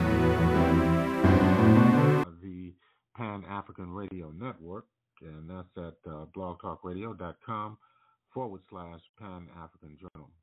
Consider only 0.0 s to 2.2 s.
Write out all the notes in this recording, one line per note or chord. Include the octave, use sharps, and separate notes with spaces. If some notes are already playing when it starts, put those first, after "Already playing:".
Already playing: E2 A2 F#3 B3 F#4 B4
G3 C4 E4
F#2 B3 D4 F#4 C5
F#2
A2
B2
D3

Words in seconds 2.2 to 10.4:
the Pan-African Radio Network, and that's at uh, blogtalkradio.com forward slash Pan-African Journal.